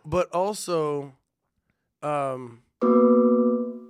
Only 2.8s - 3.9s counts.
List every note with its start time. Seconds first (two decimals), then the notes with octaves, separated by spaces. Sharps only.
2.82 A#3 B3 F#4 B4 D6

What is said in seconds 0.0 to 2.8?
But also, um,